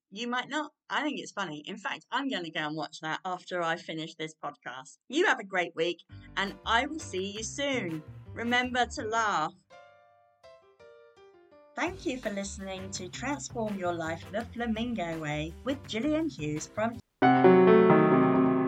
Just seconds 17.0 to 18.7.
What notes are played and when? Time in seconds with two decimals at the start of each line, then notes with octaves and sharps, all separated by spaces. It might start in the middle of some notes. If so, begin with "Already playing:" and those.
17.22 C3 F#5
17.44 F#3
17.67 A3
17.90 D#3
18.12 C3
18.34 C3